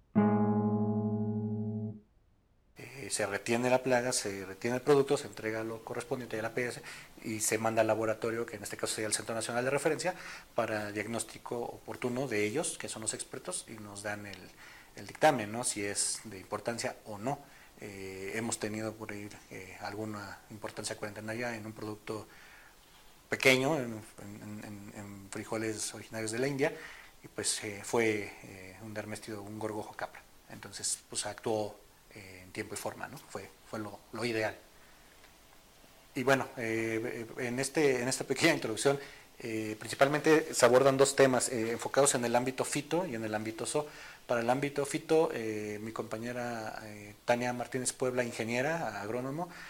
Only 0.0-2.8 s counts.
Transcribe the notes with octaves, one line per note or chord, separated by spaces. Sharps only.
A2 G#3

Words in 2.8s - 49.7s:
se retiene la plaga, se retiene el producto, se entrega lo correspondiente a la PS y se manda al laboratorio, que en este caso sería el Centro Nacional de Referencia, para diagnóstico oportuno de ellos, que son los expertos, y nos dan el, dictamen, ¿no? si es de importancia o no. Eh, hemos tenido por ahí eh, alguna importancia cuarentena en un producto pequeño, en, frijoles originarios de la India, y pues eh, fue un dermestido, un gorgojo capra. Entonces, pues actuó en tiempo y forma, ¿no? Fue, fue lo ideal y bueno, en, este, en esta pequeña introducción, eh, principalmente se abordan dos temas eh, enfocados en el ámbito fito y en el ámbito so. Para el ámbito fito, mi compañera Tania Martínez Puebla, ingeniera, agrónomo,